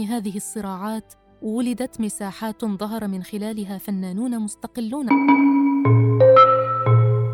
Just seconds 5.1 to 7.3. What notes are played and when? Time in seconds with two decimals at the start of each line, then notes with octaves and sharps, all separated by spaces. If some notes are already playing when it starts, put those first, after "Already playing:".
5.11 C#4
5.28 C#4
5.85 A#2
6.20 C5
6.36 E6
6.86 A#2